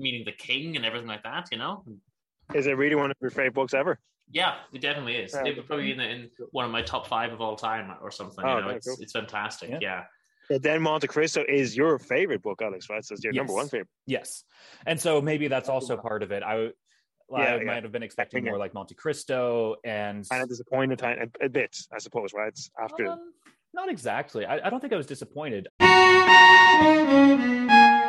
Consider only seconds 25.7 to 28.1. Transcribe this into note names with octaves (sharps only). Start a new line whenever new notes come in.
F#4 A#5
F#4 A#5
D#4
C#4
B3
A#3 G#5